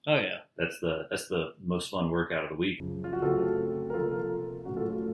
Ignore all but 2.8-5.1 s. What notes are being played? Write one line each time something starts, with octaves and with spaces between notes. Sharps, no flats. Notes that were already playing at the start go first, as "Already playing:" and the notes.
Already playing: F#2 C#3 F3
F4
F#4
C#3 F#3 A3 C4 F4 A4
A#4
C3 F3 A#3 F4 A4
A2 F#3 A3 C#4 F#4
F4 A4
F4